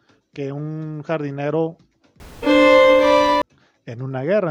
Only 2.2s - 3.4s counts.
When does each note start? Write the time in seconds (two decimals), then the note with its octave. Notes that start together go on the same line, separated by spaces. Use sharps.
2.43 D4 C5
3.01 D5 B5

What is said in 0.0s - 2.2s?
que un jardinero